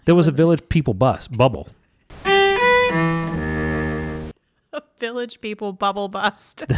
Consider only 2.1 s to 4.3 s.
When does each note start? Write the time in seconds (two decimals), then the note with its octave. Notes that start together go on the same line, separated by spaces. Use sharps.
2.26 G4
2.60 B4
2.94 E3
3.32 D#2